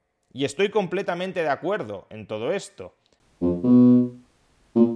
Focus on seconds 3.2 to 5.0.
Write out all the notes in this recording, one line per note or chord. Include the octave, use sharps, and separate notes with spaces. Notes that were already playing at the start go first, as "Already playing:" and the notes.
F2
B2
A#2